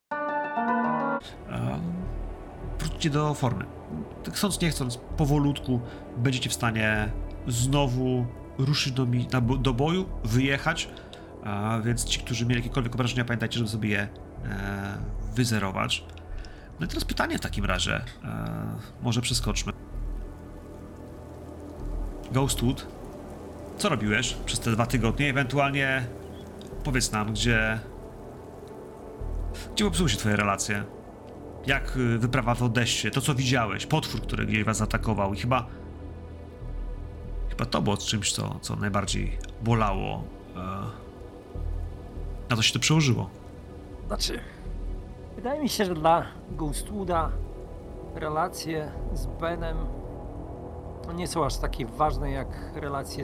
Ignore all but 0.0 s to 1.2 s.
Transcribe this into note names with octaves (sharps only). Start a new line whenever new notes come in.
D4
A5
A5
A#3
B4
D#3
C#4